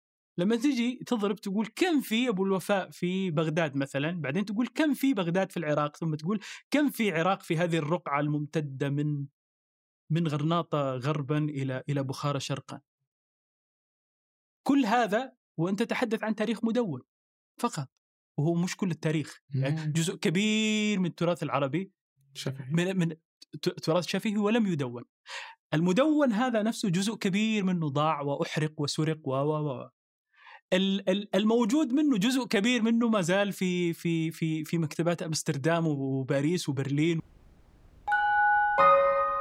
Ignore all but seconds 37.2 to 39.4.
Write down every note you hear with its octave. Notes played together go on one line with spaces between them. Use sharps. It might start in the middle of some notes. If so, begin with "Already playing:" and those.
G#5 F#6
C#5 C6 D#6 A#6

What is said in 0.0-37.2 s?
لما تجي تضرب تقول كم في أبو الوفاء في بغداد مثلا بعدين تقول كم في بغداد في العراق ثم تقول كم في عراق في هذه الرقعة الممتدة من من غرناطة غربا إلى إلى بخارى شرقا. كل هذا وانت تتحدث عن تاريخ مدون فقط وهو مش كل التاريخ. يعني جزء كبير من التراث العربي. من من تراث شفهي ولم يدون. المدون هذا نفسه جزء كبير منه ضاع وأحرق وسرق و و الموجود منه جزء كبير منه ما زال في في في في مكتبات أمستردام وباريس وبرلين